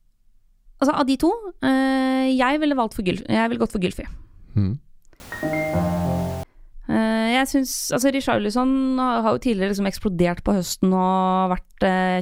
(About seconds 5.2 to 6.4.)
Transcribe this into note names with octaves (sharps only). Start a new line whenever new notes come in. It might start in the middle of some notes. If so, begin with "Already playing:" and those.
A#6
D#3
C7
F2
C3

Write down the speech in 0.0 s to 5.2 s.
altså av de to uh, Jeg ville valgt for Gylfi. Jeg ville gått for Gylfi. Mm.